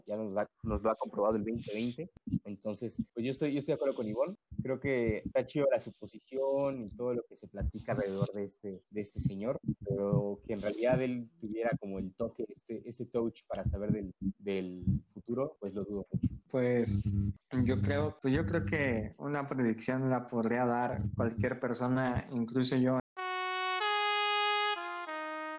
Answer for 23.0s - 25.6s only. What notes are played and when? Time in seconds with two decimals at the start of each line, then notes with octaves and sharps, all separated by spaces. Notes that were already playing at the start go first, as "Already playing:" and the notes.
23.18 F#4
23.81 G#4
24.76 F4
25.07 D#4